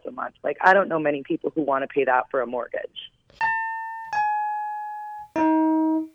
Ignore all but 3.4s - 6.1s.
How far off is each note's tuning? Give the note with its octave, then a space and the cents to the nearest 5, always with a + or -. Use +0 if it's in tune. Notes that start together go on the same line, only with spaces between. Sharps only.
A5 +40
G#5 +25
D#4 +30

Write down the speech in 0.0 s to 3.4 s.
a month. Like I don't know many people who want to pay that for a mortgage.